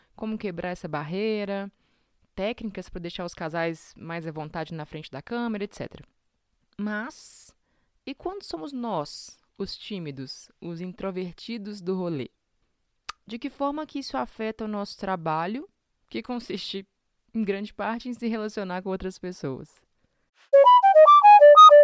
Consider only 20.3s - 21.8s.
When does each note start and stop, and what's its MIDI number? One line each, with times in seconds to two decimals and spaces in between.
20.53 20.62 73
20.65 20.77 83
20.82 20.91 79
20.94 21.04 75
21.06 21.21 86
21.23 21.39 80
21.40 21.55 74
21.56 21.67 87
21.70 21.81 74